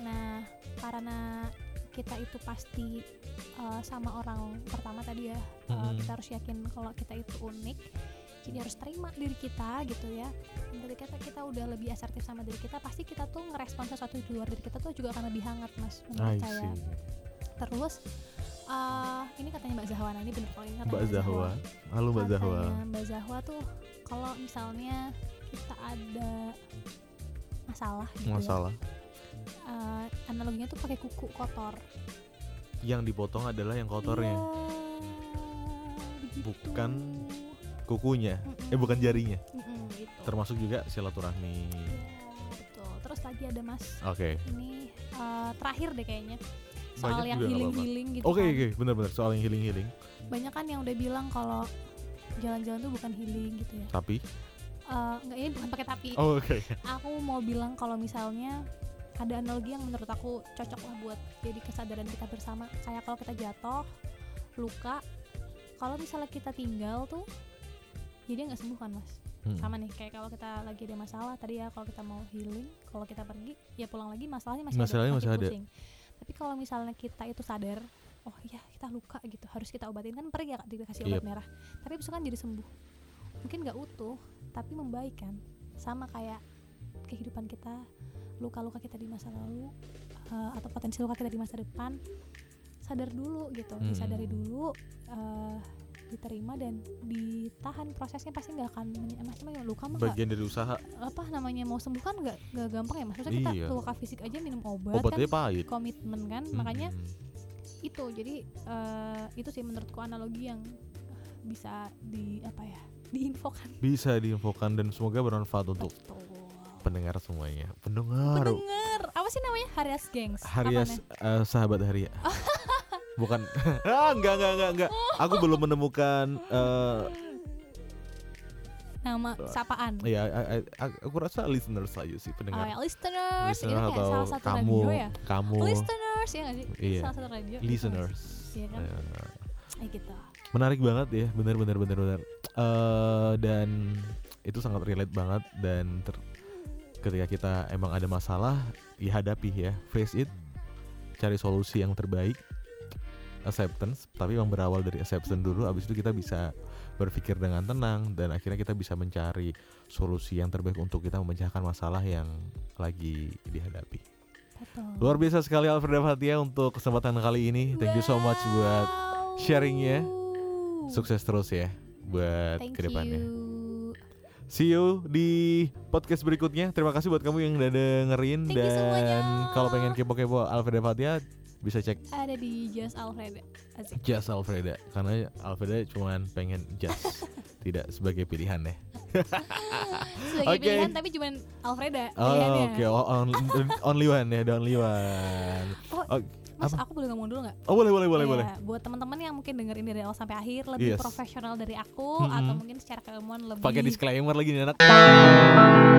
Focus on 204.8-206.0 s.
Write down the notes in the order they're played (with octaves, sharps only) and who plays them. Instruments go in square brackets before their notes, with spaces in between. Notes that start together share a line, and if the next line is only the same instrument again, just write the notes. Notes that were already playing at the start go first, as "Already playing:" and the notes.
Already playing: [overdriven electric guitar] E3
[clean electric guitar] A3
C3
D#3
C3
A3
C3